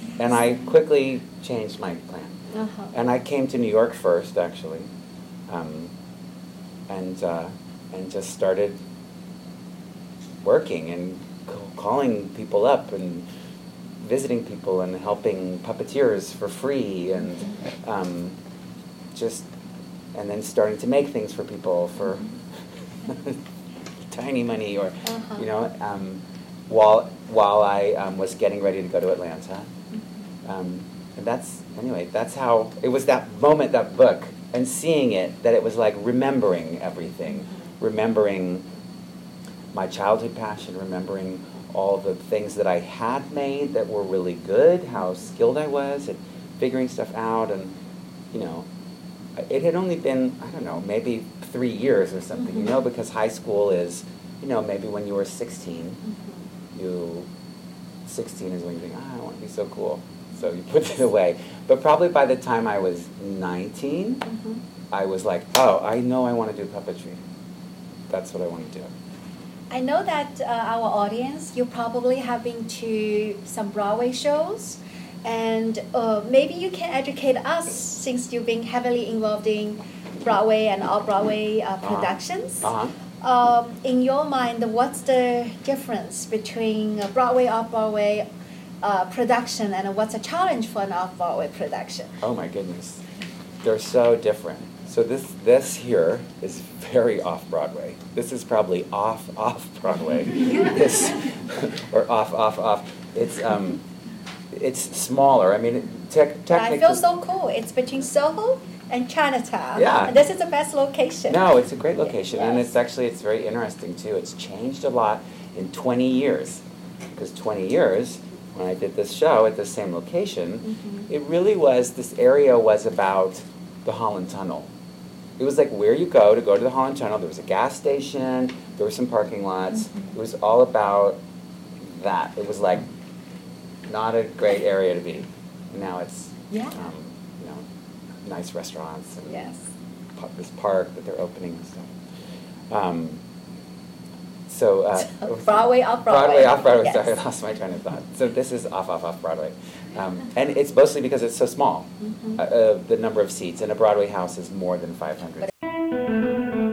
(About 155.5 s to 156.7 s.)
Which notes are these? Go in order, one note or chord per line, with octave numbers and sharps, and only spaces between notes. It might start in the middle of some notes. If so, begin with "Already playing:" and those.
E4
B3
A3
B3
B3
A3